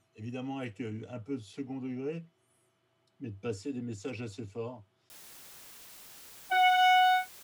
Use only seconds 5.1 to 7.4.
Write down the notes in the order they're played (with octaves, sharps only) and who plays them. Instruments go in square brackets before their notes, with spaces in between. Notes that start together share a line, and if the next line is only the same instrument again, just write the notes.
[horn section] F#5